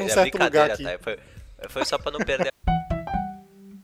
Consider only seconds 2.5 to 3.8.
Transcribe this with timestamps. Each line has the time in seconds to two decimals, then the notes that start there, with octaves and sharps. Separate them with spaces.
2.67 E3 F#5
2.90 E3 E5
3.07 G5
3.14 G3 F#5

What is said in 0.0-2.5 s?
num é certo lugar aqui. Tai, Foi, foi só pra não perder